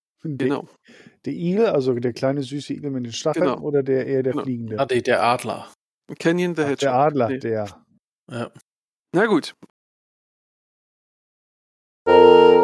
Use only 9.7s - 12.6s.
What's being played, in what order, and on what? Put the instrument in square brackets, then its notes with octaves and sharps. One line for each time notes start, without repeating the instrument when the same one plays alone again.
[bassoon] F2 [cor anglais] A#4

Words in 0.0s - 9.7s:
Der, Genau. der Igel, also der kleine süße Igel mit den Stacheln Genau. oder der eher der Genau. fliegende? Ah, der Adler. Canyon the Hedgehog. der Adler, Nee. der. Ja. Na gut,